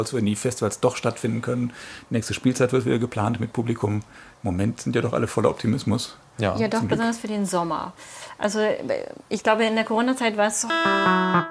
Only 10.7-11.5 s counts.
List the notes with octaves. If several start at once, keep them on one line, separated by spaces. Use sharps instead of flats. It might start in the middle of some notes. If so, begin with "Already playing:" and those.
Already playing: E4
G3
F#3
F3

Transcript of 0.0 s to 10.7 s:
als wenn die Festivals doch stattfinden können. Die nächste Spielzeit wird wieder geplant mit Publikum. Im Moment sind ja doch alle voller Optimismus. Ja, ja doch, besonders für den Sommer. Also ich glaube, in der Corona-Zeit war es